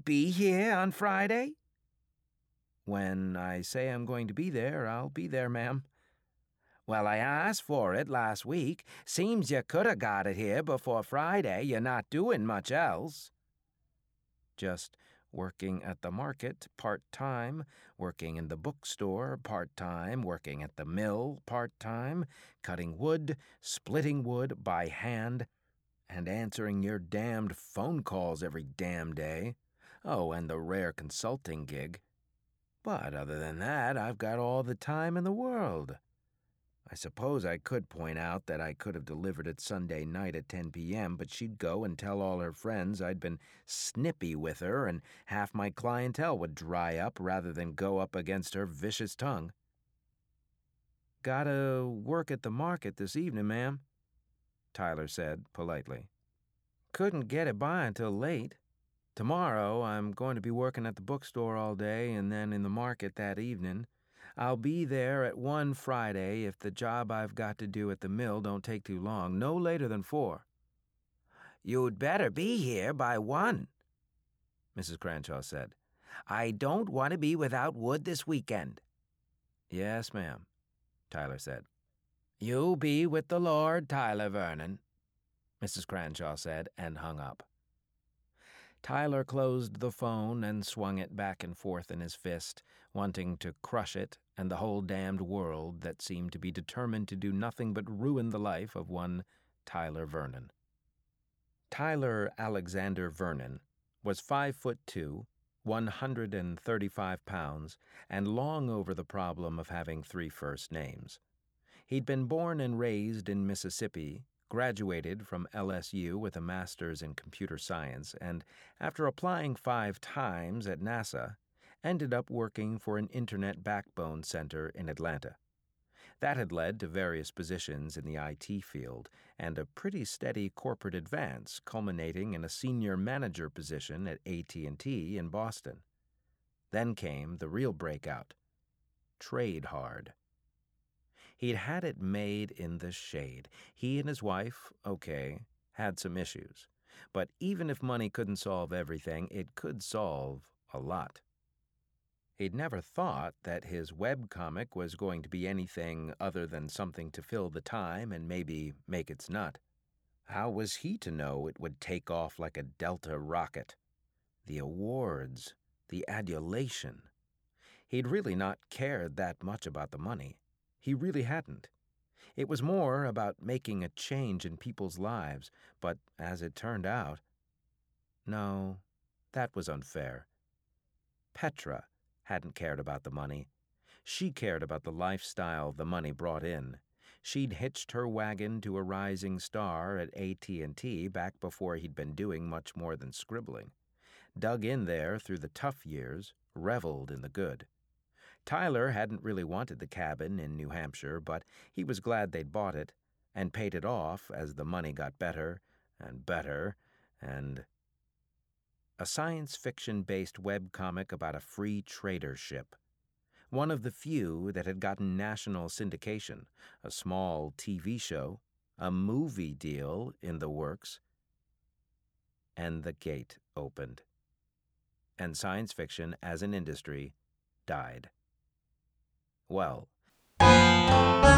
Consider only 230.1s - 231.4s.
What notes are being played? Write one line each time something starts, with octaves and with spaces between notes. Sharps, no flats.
F#2 F3 A#3 B3 G#5
F#2 A3 C4
D2 C#4